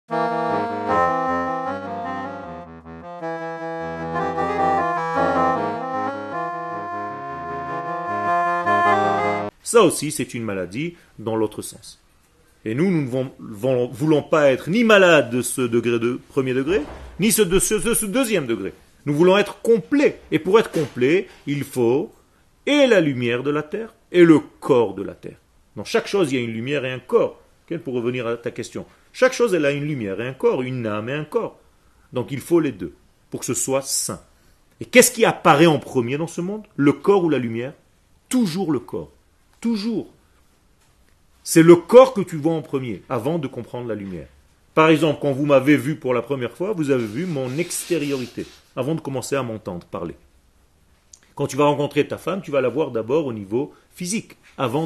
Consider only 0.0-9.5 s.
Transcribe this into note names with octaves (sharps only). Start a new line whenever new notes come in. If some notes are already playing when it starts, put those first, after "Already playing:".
E3 A#3
E3
G#2
G#2
F2 C4
E3
F2
E3
G2 C#4
F3 A#3
G2 C4
F3 C#4
E2
E2
E2
F3
E3 E4
E3
E3
E2
E3
F4
F2 G4
F2 G4
G#4
E3 G4
E3 F4
E3 E4
F2 C#4
E3 C4
G#2 A#3
E3
C4
G#2
C#4
G#2
E3 F4
E3
G#2
G#2
C#3
E2
C#3
E3
F3
G#2
F3
F3
G#2 F4
G#2 G#4
G4
F3
G#4
G#2